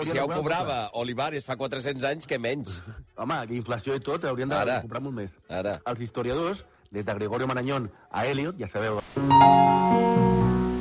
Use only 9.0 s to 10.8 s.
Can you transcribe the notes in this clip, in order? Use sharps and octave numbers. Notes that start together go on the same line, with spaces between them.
C#3
A#5
F#3 F5 G#5
F#3
A#3
B1
B2